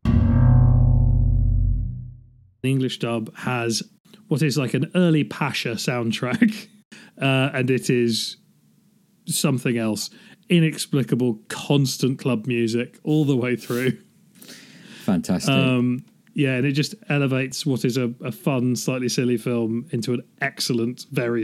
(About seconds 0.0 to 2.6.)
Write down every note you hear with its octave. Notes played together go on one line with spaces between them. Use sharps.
F#1 B2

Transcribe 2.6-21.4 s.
the English dub has what is like an early Pasha soundtrack, uh, and it is something else. Inexplicable, constant club music all the way through. Fantastic. Um, yeah, and it just elevates what is a, a fun, slightly silly film into an excellent, very